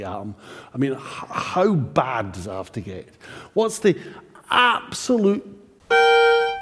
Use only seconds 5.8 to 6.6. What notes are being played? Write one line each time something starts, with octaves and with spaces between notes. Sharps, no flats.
A#4 G5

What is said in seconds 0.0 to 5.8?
am? I mean, how bad does it have to get? What's the absolute